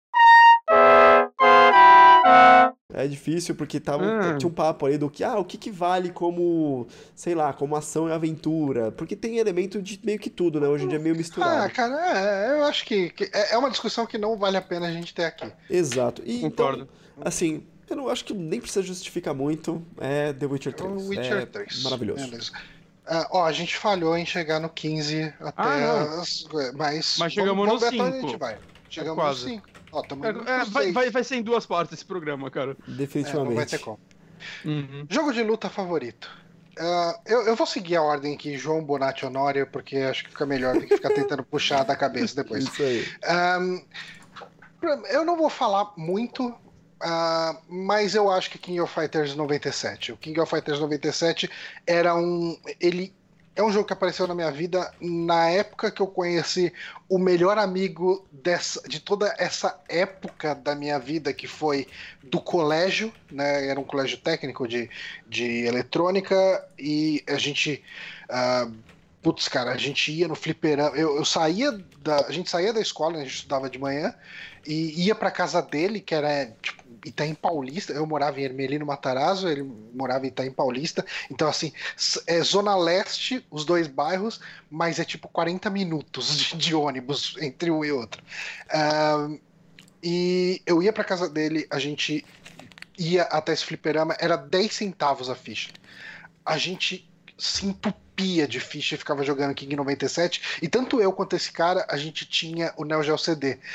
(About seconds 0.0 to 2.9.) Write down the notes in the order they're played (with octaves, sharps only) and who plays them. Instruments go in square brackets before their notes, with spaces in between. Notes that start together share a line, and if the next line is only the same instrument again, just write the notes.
[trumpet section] A#5
B3 G#4 C5 D5 E5
B3 G#4 C5 F5 C6
E4 F#4 G5 B5
A#3 C4 E5 F#5